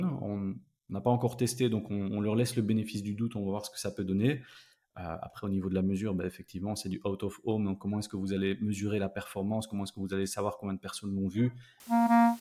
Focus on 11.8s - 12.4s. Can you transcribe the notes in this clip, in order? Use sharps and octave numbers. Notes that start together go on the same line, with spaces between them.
A#3
A#3